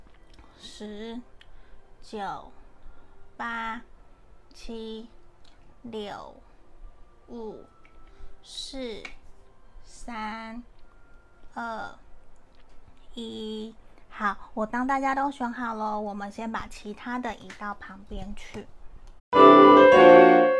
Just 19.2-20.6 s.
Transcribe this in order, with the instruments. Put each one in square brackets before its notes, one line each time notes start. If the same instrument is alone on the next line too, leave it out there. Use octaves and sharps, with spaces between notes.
[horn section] C3 E3 A3 D4 G4 [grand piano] B4
[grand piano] B4
C5
[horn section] F3 A#3 D4 F#4 [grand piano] C#5
[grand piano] C5
C#5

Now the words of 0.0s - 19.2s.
十、九、八、七、六、五、四、三。二一，好，我当大家都选好了，我们先把其他的移到旁边去。